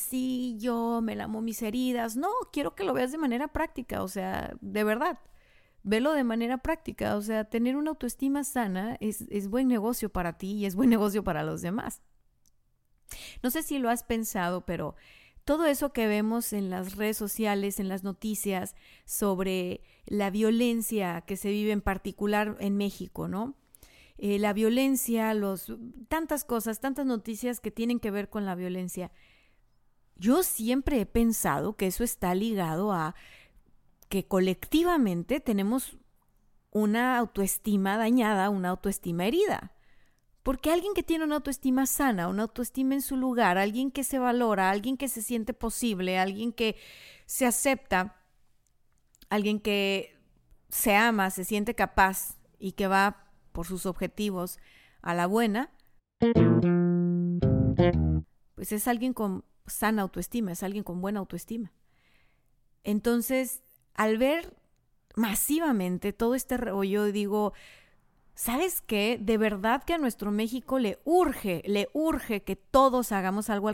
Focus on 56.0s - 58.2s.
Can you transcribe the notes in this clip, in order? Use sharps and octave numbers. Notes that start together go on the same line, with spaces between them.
A#3
A#2 C#3 E3 A3
F3
D#1 G#1 C3
B1 F3
D#2